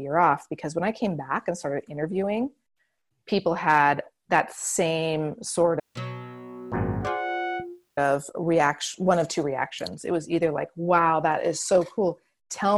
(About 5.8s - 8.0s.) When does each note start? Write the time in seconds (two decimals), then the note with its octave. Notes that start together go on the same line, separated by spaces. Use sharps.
5.95 B2 F#3
6.72 G#1 F#2 A#2
7.05 F4 G#4 C5 D5 F#5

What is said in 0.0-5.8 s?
year off because when I came back and started interviewing, people had that same sort